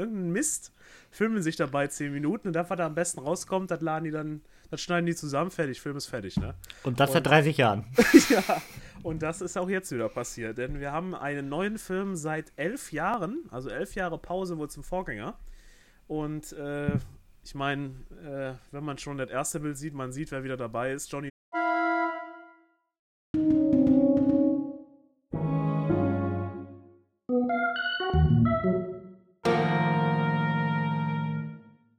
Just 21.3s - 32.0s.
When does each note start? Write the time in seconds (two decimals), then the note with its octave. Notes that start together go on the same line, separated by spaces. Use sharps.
21.54 E4 F5 B5
23.34 D#4
23.50 C#4
23.73 C4
23.87 C#4
24.17 C#4
24.29 D#4
25.33 D#3 E3 G#3 C#4
25.89 G2 F#3 F4
27.29 B3
27.49 F5
27.76 F#6
28.00 F#4
28.14 D#2
28.30 A#2
28.45 E5
28.64 F#3
29.45 A2 D#3 F3 A#3 A#4 F#5